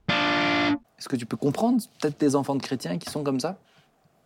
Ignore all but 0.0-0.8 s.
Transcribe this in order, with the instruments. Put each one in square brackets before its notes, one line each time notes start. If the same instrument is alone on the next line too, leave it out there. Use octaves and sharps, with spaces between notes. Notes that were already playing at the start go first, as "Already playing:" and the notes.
[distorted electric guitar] D4 F4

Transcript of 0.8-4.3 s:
Est-ce que tu peux comprendre peut-être des enfants de chrétiens qui sont comme ça?